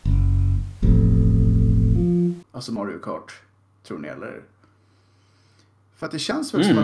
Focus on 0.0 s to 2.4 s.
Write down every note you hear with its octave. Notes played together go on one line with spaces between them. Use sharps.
F#1
E1 A1 F2
F3